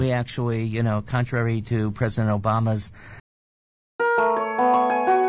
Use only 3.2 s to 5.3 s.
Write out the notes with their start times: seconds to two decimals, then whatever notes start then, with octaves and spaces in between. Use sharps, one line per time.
4.00 A#4
4.18 A3
4.36 C#5
4.58 B3
4.73 C#6
4.90 G#5
5.07 F#4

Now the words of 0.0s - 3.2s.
We actually, you know, contrary to President Obama's